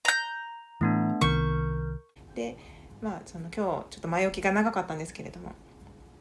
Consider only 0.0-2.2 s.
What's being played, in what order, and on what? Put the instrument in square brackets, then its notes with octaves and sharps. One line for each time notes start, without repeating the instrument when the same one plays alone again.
[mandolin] A#5 G6
[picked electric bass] A2 E3 [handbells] A3 B3 D4
[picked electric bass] C2 D#3 B3 [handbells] A#4 G6 [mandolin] C#6